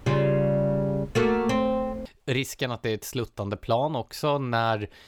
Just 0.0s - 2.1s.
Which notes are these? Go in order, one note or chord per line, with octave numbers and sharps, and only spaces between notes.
C#3 G3 F4
A3 A#3 F#4
C4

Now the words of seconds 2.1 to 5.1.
risken att det är ett sluttande plan också när